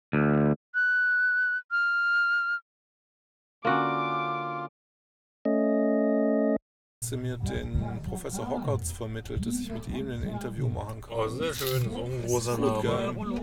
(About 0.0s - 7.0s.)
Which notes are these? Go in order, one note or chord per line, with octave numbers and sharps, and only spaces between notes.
D2
F#6
F6
D3 A#3 C#4 F4 F#4 D6
A3 C#4 D#5